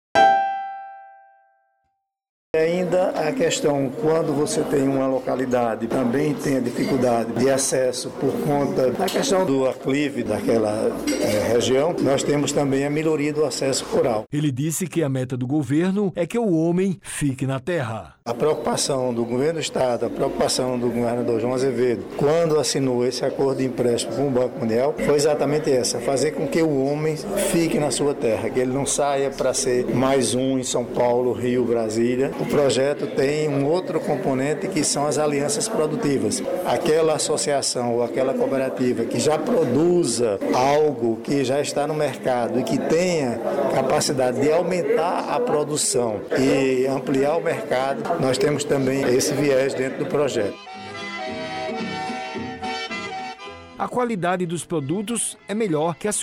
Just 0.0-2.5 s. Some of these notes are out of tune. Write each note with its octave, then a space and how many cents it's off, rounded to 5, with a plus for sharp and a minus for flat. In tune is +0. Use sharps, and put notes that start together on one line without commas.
E5 +15 G5 +0